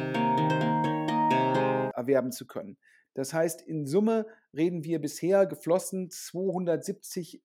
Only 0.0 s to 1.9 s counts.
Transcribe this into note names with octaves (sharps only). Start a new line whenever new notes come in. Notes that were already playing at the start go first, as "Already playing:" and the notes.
Already playing: C3 D#3
A#3 C#5
D#3
C5
A#3
D#3 C#5
A#3 D#5
C3 C#5
G#3 C5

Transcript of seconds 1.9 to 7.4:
erwerben zu können. Das heißt, in Summe reden wir bisher geflossen 270